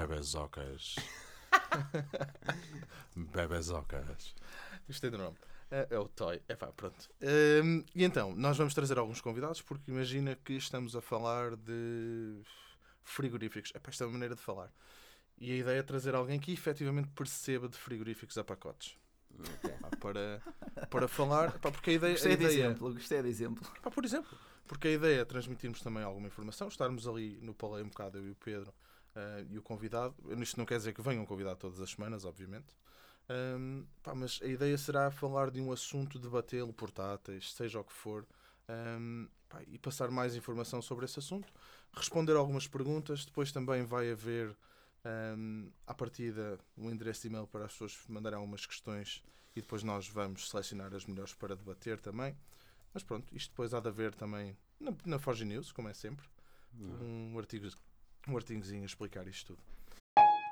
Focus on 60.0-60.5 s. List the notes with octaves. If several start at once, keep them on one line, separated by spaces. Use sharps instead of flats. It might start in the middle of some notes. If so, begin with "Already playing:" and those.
G#5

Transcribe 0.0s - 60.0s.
Bebezocas. Bebezocas. Gostei do nome. É, é o Toy. É pá, pronto. Hum, e então, nós vamos trazer alguns convidados porque imagina que estamos a falar de frigoríficos. É pá, esta é uma maneira de falar. E a ideia é trazer alguém que efetivamente perceba de frigoríficos a pacotes. Ok. Pá, para, para falar. Pá, porque a ideia. A Gostei do ideia exemplo, gostei do exemplo. Pá, por exemplo, porque a ideia é transmitirmos também alguma informação, estarmos ali no palei um bocado, eu e o Pedro eh, e o convidado. Isto não quer dizer que venham um convidado todas as semanas, obviamente. Ahm, pá, mas a ideia será falar de um assunto, debatê-lo, portáteis, seja o que for, ahm, pá, e passar mais informação sobre esse assunto, responder algumas perguntas. Depois também vai haver, ahm, à partida, um endereço de e-mail para as pessoas mandarem algumas questões e depois nós vamos selecionar as melhores para debater também. Mas pronto, isto depois há de haver também na, na Forge News, como é sempre, um, artigo, um artigozinho a explicar isto tudo.